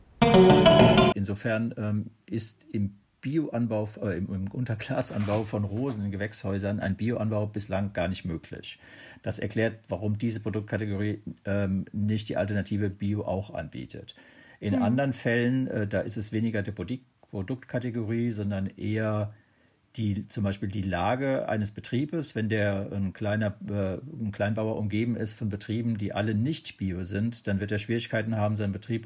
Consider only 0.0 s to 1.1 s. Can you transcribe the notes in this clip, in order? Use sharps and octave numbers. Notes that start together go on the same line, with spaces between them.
A#3
F#3
D3
E4
A#1
F4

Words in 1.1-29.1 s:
Insofern ähm, ist im Bioanbau, äh, im, Unterglasanbau von Rosen in Gewächshäusern ein Bioanbau bislang gar nicht möglich. Das erklärt, warum diese Produktkategorie ähm, nicht die Alternative Bio auch anbietet. In mhm. anderen Fällen, äh, da ist es weniger die Produktkategorie, sondern eher die zum Beispiel die Lage eines Betriebes, wenn der ein kleiner äh, ein Kleinbauer umgeben ist von Betrieben, die alle nicht bio sind, dann wird er Schwierigkeiten haben, seinen Betrieb